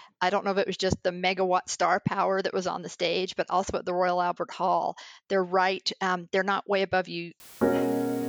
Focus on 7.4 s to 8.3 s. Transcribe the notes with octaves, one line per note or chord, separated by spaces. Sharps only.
B2 G#3 C#4 F#4 A#4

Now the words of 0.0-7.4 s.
I don't know if it was just the megawatt star power that was on the stage, but also at the Royal Albert Hall. They're right, um, they're not way above you.